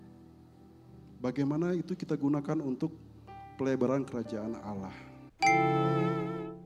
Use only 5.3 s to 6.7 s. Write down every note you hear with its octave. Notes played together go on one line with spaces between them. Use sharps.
C#3 F3 E4 A4 G5 C7